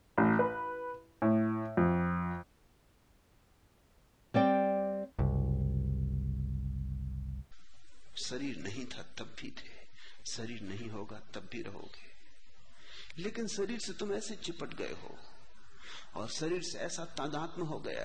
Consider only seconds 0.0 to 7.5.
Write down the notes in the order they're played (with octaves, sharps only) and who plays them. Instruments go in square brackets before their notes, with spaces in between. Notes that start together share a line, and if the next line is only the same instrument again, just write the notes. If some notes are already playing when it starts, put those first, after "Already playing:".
[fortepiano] A1
B4
A2
F2
[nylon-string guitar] G3 C4 D5 G5
[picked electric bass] F#1 C2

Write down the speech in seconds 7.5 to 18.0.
शरीर नहीं था, तब भी थे। शरीर नहीं होगा, तब भी रहोगे। लेकिन शरीर से तुम ऐसे चिपट गए हो, और शरीर से ऐसा तादात्म हो गया